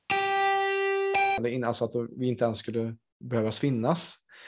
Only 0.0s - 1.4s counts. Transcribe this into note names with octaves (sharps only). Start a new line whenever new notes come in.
G4
G5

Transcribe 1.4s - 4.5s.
Eller in, alltså att vi inte ens skulle behövas finnas.